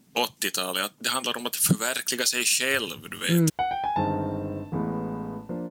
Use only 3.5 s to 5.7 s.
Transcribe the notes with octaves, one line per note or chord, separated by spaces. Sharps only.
F#5
G5
G#5
G1 G2 D#3 G#3 C4 A5
A1 A2 E3 G#3 B3
F3 A#3 D4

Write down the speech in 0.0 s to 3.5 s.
80-talet, att det handlar om att förverkliga sig själv, du vet.